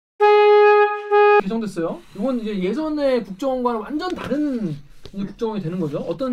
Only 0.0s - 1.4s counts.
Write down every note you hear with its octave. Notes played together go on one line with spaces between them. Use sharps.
G#4
G#4